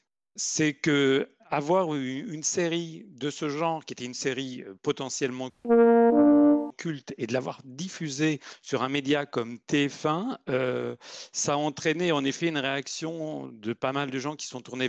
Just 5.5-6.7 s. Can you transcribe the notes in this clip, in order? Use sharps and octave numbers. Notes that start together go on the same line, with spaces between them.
A#3
D4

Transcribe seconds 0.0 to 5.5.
c'est que avoir eu une série de ce genre, qui était une série euh, potentiellement